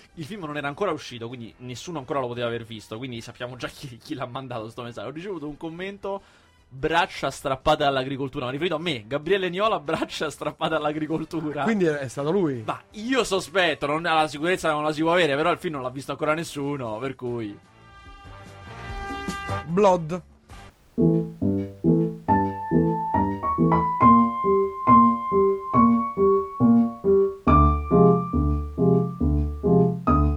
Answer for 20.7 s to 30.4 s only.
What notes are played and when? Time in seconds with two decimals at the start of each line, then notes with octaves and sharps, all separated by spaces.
20.98 E3 A3
21.42 G2
21.84 E3 A3
22.28 G2 A5
22.71 E3 A3
23.14 G2 A#5
23.43 C#6
23.58 E3 A3
23.72 B5
24.01 A#2 C6
24.44 G3
24.87 A#2 C6
25.32 G3
25.74 A#2 C#6
26.17 G3
26.60 A#2
27.04 G3
27.47 D2 D6
27.91 C3 F3 G#3
28.33 D2
28.78 C3 F3 G#3
29.21 D2
29.63 C3 F3 G#3
30.07 D2 D#6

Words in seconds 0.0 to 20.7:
Il film non era ancora uscito, quindi nessuno ancora lo poteva aver visto. Quindi sappiamo già chi, chi l'ha mandato sto messaggio. Ho ricevuto un commento. Braccia strappate all'agricoltura. Ma riferito a me, Gabriele Niola, braccia strappate all'agricoltura. Quindi è stato lui. Ma io sospetto, non, la sicurezza non la si può avere, però il film non l'ha visto ancora nessuno, per cui... Blood.